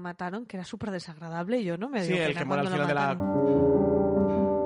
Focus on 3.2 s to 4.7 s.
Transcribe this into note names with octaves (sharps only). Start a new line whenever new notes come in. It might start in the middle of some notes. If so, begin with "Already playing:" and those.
Already playing: G2
C#3
E2
G3
G3
G2
G2